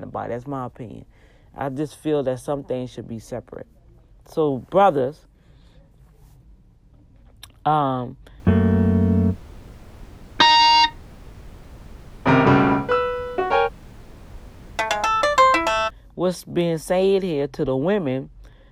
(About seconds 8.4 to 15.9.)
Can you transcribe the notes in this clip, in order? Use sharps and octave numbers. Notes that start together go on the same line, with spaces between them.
F#2 A3 A#3
D#4 A#5
G#1 C#2 C3 A#4 A#5
C#2 B2 G3 A3
B4 E6
F#4
A#4 C#5 G5 G#5
A3
G#3
A4
D5
C5
E4
A3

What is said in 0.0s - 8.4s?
about it. That's my opinion. I just feel that some things should be separate. So, brothers, um,